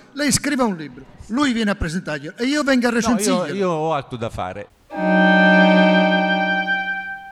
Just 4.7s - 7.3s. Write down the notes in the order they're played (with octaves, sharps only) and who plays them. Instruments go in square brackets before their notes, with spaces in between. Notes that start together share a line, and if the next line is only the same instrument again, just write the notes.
[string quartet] F#3 D4 D#4 [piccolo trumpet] G5